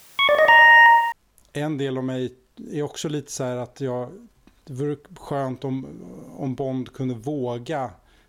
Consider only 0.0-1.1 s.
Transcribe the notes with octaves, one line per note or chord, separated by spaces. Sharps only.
C#6
D5
D#5
A#5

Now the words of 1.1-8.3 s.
en del av mig är också lite så här att jag, det vore skönt om, om Bond kunde våga